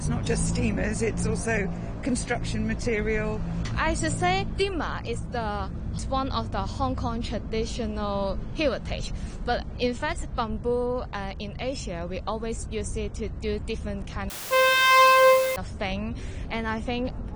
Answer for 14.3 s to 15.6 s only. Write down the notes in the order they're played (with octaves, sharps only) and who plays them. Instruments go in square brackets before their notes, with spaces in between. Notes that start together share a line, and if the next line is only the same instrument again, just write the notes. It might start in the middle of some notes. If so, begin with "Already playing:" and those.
[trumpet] C5